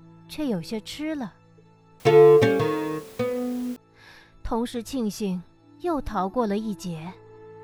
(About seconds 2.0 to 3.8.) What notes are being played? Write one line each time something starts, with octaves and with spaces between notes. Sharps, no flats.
D3 F4 A4
G3 C#4
D#3
B3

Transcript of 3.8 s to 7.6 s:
同时庆幸又逃过了一劫。